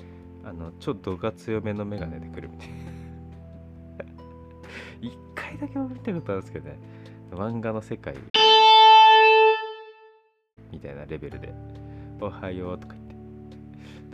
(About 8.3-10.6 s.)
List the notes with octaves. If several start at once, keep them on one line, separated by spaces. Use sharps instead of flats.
A4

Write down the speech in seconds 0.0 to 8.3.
あのちょっと度が強めのメガネで来るみたいな。一回だけ見たことあるんですけどね。漫画の世界